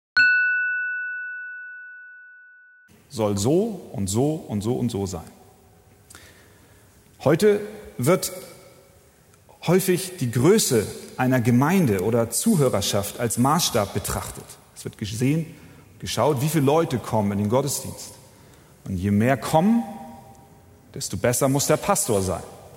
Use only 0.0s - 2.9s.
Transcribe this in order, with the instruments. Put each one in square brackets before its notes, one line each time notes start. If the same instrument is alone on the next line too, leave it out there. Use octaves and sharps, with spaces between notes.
[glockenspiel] F#6 E7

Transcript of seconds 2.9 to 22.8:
soll so und so und so und so sein. Heute wird häufig die Größe einer Gemeinde oder Zuhörerschaft als Maßstab betrachtet. Es wird gesehen, geschaut, wie viele Leute kommen in den Gottesdienst. Und je mehr kommen, desto besser muss der Pastor sein